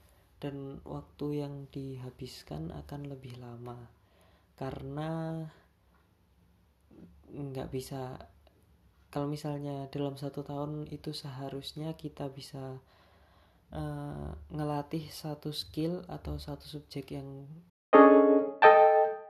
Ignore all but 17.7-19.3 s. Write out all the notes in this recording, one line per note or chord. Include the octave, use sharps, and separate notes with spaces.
C#4 D4 G#4 A4 C#5 D#5
A4 D#5 G5 A5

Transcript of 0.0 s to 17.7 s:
dan waktu yang dihabiskan akan lebih lama. Karena nggak bisa kalau misalnya dalam satu tahun itu seharusnya kita bisa uh, ngelatih satu skill atau satu subjek yang